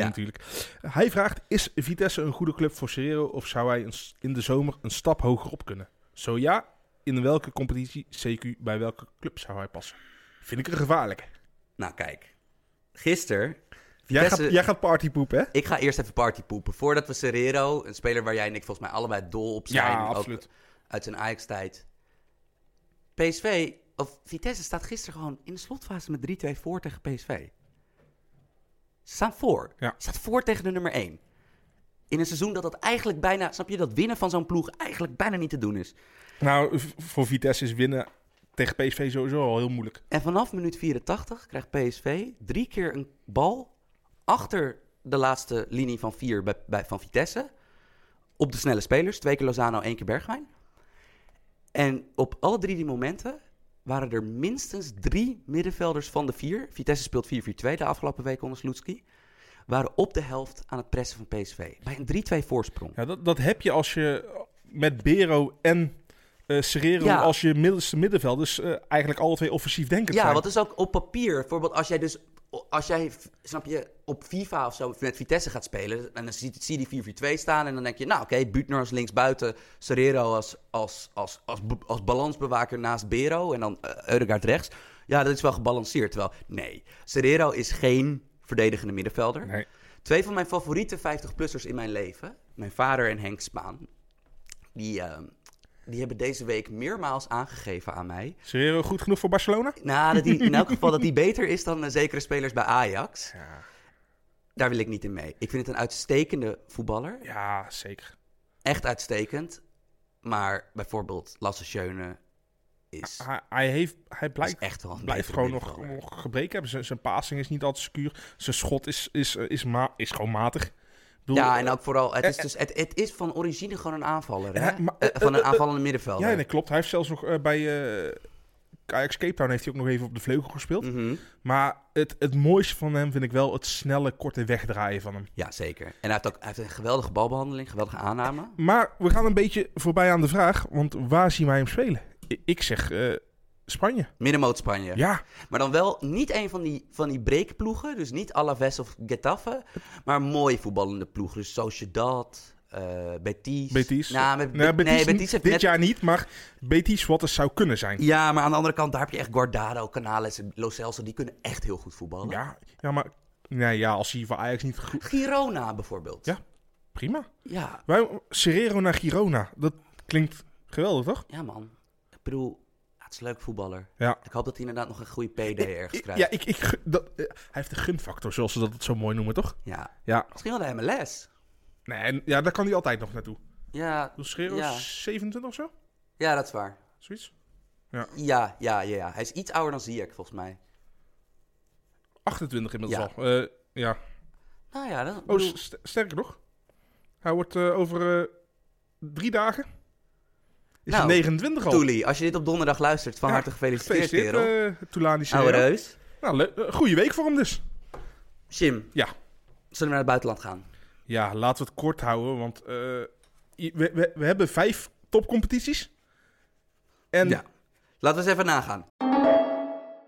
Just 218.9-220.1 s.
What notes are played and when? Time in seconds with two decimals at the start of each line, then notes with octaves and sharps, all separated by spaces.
219.01 C4
219.12 C#4
219.24 E5